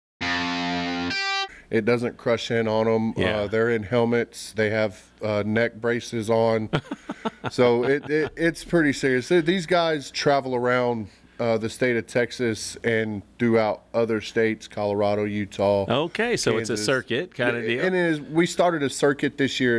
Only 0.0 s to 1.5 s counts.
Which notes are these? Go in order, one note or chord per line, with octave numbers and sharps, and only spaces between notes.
F2
G4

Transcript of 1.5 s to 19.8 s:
it doesn't crush in on them. Yeah. Uh, they're in helmets. They have uh, neck braces on. so it, it it's pretty serious. These guys travel around uh, the state of Texas and throughout other states, Colorado, Utah. Okay, so it's a circuit kind of deal. And it is, we started a circuit this year.